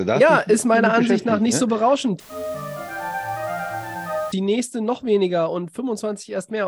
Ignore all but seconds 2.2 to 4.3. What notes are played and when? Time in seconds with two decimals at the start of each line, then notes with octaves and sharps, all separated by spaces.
2.30 F2 D#5
2.53 D3 G3 D5
2.77 A2 F5
2.89 G5
3.00 F3 A5
3.13 G5
3.24 A2 D5
3.36 D#5
3.47 F3 F5
3.59 G5
3.71 A2
3.83 A5
3.95 F3 G5
4.06 D#5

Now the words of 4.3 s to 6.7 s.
Die nächste noch weniger und 25 erst mehr.